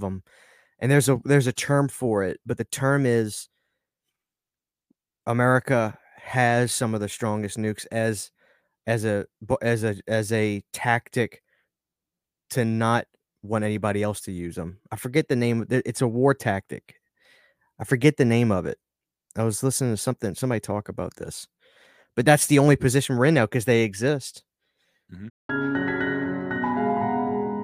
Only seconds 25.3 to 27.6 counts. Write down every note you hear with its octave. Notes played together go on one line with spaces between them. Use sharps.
C#3 F6 G#6
F#3 F#6 A#6
G#6 B6
C#3 F#6 A#6
F#3
B2 F#6 A#6
G#5 B5
G#3 F5 G#5
F5 G#5
B5
B2 F#5 A#5
G#3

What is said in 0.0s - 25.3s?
them. And there's a there's a term for it, but the term is America has some of the strongest nukes as as a as a as a tactic to not want anybody else to use them. I forget the name. It's a war tactic. I forget the name of it. I was listening to something somebody talk about this, but that's the only position we're in now because they exist. Mhm.